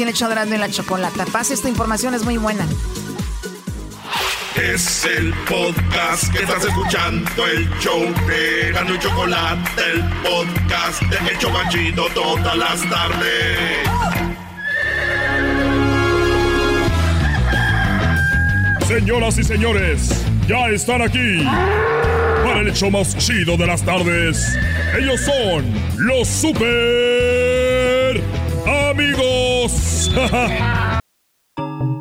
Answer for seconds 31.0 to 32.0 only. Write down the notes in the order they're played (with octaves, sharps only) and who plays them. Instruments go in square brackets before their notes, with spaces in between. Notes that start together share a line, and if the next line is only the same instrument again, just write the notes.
[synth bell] D3 D#4 A#5
[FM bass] C3